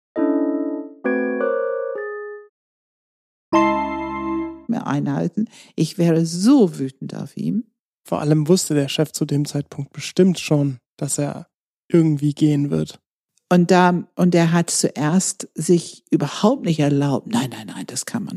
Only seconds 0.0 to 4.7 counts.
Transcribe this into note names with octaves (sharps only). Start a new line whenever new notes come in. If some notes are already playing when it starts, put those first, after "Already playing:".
C#4 D4 E4 A4 D#5
A3 C4 F#4 B4 G#6 D7
A#4 C5 C#5 D6 F#6
G#4 A6
C#2 E4 D#5 A5 C6 C7